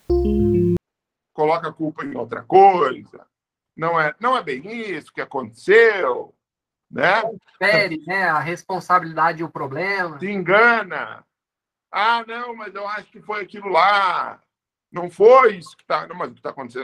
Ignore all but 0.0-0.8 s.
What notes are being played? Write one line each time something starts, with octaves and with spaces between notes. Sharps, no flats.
C2 F4
G#3
G#2
F3